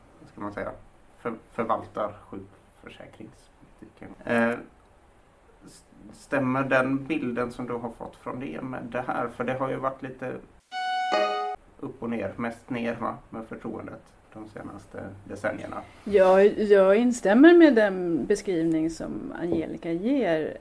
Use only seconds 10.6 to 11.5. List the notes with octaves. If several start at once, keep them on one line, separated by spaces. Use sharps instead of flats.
F#5
G#4 D#5